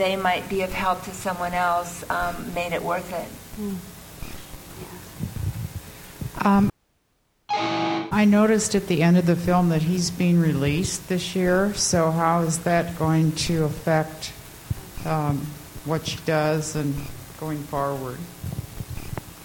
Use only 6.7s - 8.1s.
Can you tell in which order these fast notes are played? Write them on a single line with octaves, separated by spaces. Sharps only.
G#5 A4 D#5 E4